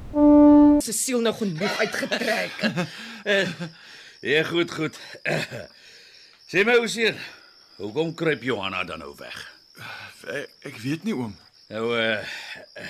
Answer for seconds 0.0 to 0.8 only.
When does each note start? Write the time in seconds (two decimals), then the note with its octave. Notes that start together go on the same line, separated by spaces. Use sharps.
0.16 D4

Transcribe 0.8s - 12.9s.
se siel nou genoeg uitgetrek. Ja, goed, goed. Sê my ou seun, hoekom kruip Johanna dan nou weg? Ek, ek weet nie, oom. Nou uh